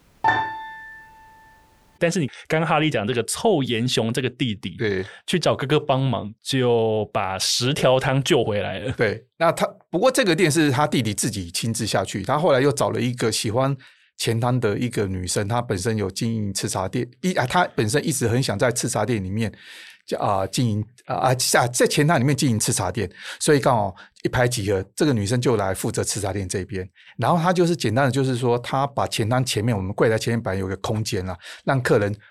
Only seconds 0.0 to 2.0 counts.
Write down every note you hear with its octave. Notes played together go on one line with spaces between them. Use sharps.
A5 A6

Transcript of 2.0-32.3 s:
但是你刚刚哈利讲这个臭岩雄这个弟弟，对，去找哥哥帮忙，就把十条汤救回来了。对，那他不过这个店是他弟弟自己亲自下去，他后来又。找了一个喜欢钱汤的一个女生，她本身有经营吃茶店，一啊，她本身一直很想在吃茶店里面，啊，经营啊啊，在钱汤里面经营吃茶店，所以刚好一拍即合，这个女生就来负责吃茶店这边，然后她就是简单的，就是说她把钱汤前面我们柜台前面本来有个空间啊，让客人。